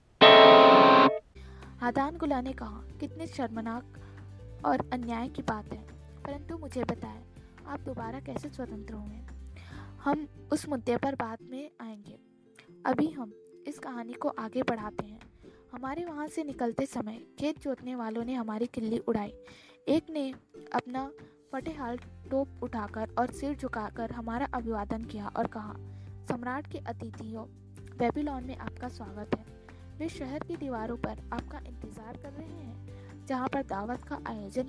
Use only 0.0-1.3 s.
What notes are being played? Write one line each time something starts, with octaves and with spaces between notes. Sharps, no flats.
C#3 C4 A4 D#5 E5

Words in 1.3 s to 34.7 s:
हादान गुला ने कहा, कितने शर्मनाक और अन्याय की बात है, परंतु मुझे बताया आप दोबारा कैसे स्वतंत्र होंगे? हम उस मुद्दे पर बाद में आएँगे। अभी हम इस कहानी को आगे बढ़ाते हैं। हमारे वहाँ से निकलते समय खेत जोतने वालों ने हमारी किल्ली उड़ाई। एक ने अपना फटेहाल टोप उठाकर और सिर झुकाकर हमारा अभिवादन किया और कहा, सम्राट के अतिथियों, बेबीलोन में आपका स्वागत है। वे शहर की दीवारों पर आपका इंतज़ार कर रहे हैं, जहाँ पर दावत का आयोजन